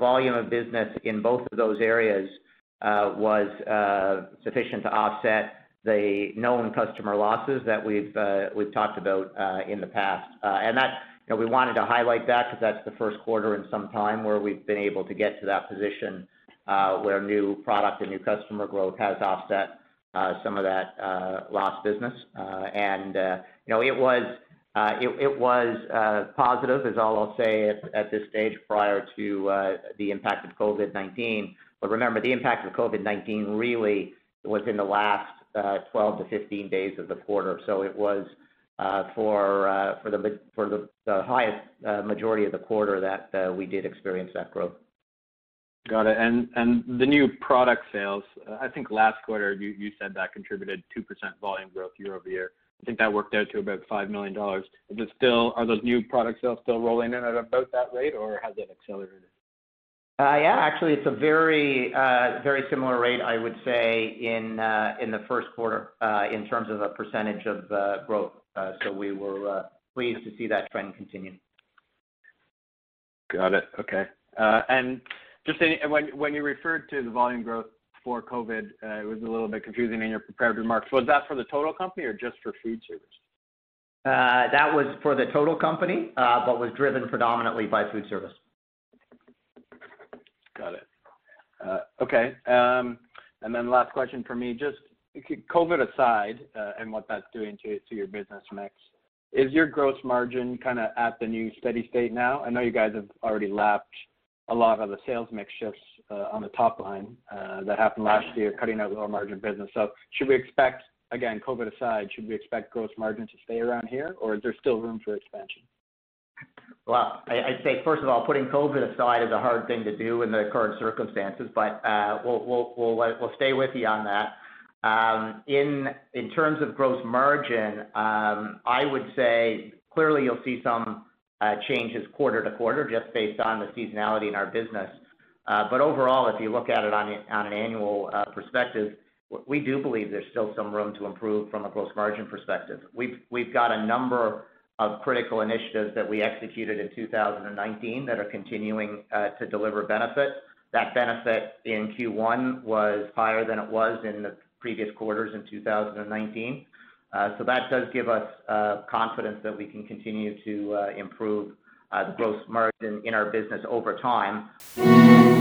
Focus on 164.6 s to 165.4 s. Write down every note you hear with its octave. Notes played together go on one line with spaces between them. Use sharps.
B2 E3 A#3 F#4